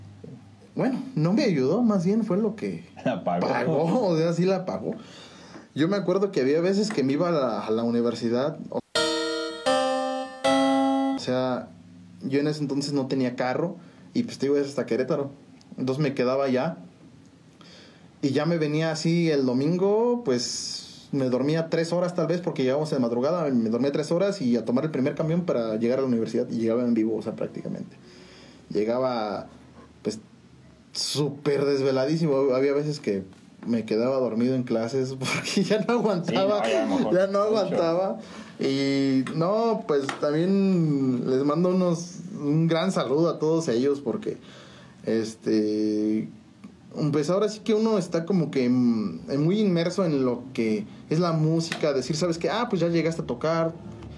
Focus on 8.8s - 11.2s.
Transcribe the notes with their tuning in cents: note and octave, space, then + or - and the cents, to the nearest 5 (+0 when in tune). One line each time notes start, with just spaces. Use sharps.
E4 -30 A#4 +0 D#5 -15
C4 +0 D5 +25
C#4 -45 E5 +0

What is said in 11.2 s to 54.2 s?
sea, yo en ese entonces no tenía carro y pues te iba hasta Querétaro. Entonces me quedaba allá y ya me venía así el domingo, pues me dormía tres horas tal vez porque llegábamos de madrugada, me dormía tres horas y a tomar el primer camión para llegar a la universidad y llegaba en vivo, o sea, prácticamente. Llegaba pues súper desveladísimo, había veces que me quedaba dormido en clases porque ya no aguantaba, Sí, no, ya ya no aguantaba. Y no, pues también les mando unos un gran saludo a todos ellos porque este pues ahora sí que uno está como que mm, muy inmerso en lo que es la música, decir, sabes que, ah, pues ya llegaste a tocar,